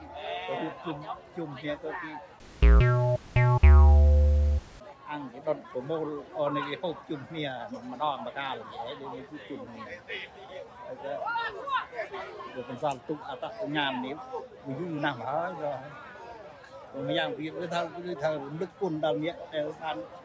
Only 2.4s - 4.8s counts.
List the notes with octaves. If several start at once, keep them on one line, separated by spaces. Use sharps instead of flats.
A#1
B2
B2
D2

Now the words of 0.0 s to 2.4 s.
ជុំជុំគ្នាទៅពី